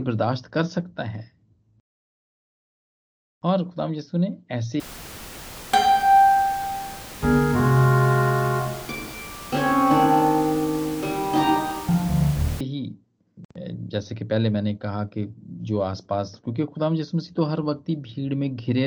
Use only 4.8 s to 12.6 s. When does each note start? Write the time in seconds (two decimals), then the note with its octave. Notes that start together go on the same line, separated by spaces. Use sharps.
5.73 G5
7.22 D3 B3 G#4 A#4
7.54 C3 G#3 F4 F#4
8.89 D6
9.52 C4 C#4 C#5
9.90 D#3 D4
11.03 G3
11.33 D#4 G4 A#5
11.89 F3
12.09 D2
12.37 D#1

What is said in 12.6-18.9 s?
ही, जैसे कि पहले मैंने कहा कि जो आसपास, क्योंकि खुदाम यसु मसीह तो हर वक्त ही भीड़ में घिरे